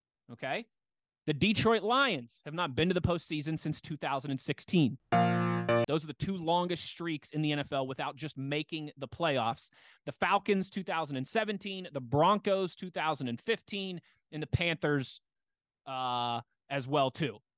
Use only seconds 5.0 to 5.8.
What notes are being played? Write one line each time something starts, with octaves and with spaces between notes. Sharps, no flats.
A#2 F3 F5
A#2 D5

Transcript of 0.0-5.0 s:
Okay. The Detroit Lions have not been to the postseason since 2016.